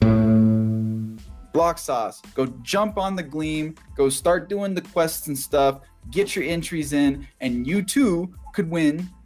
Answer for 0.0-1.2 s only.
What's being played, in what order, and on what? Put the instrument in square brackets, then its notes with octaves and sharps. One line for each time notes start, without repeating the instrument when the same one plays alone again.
[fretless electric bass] A2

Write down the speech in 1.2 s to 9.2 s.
Block Sauce. Go jump on the Gleam. Go start doing the quests and stuff. Get your entries in, and you too could win